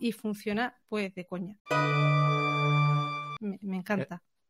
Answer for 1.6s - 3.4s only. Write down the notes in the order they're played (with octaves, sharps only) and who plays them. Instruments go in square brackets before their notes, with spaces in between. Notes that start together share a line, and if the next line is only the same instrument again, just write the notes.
[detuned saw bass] D3 [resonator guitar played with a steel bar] B4 D#5 [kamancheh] D6